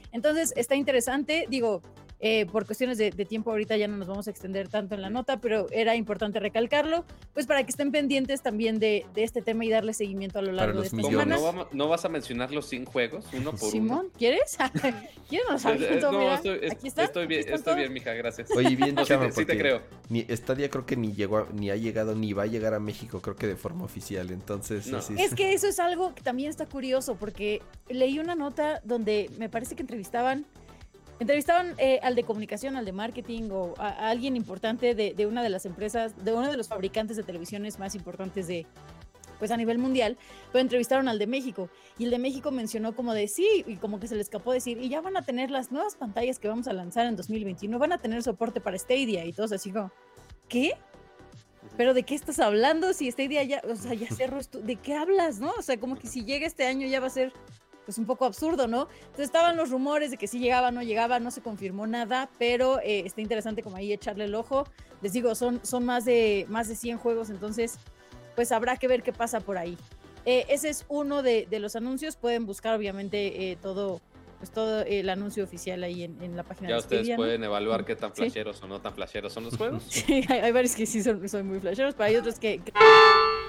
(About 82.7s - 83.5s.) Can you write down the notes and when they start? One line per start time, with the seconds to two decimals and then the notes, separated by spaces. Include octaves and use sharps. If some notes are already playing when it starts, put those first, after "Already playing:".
82.76 G#3
82.81 A4
82.85 G4